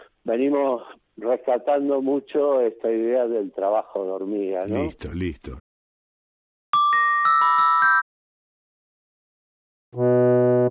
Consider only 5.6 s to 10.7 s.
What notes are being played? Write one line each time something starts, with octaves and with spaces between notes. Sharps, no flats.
D6
A#6
E6
B5
E6
G6
B2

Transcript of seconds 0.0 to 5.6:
venimos rescatando mucho esta idea del trabajo de hormiga, ¿no? Listo, listo.